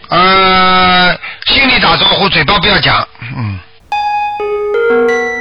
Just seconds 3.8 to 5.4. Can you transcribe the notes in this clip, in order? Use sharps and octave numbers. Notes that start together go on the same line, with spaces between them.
G#5
G#4
A#4
B3
B6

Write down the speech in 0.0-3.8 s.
呃，心里打招呼，嘴巴不要讲，嗯。